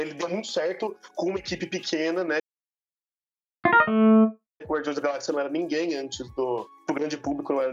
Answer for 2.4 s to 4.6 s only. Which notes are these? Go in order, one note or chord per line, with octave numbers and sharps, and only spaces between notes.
F4
A#4
D#5
A3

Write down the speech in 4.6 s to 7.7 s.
Que o Guardiões da Galáxia não era ninguém antes do, do grande público, não era